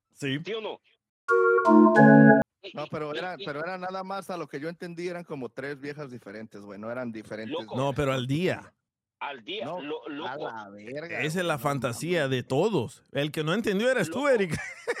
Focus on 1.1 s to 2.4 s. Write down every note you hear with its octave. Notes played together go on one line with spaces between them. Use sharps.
F#4 A#4
A3 D#4 F4
D3 A3 C#4 B4 C#5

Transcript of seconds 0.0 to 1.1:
Sí. ¿Sí o no?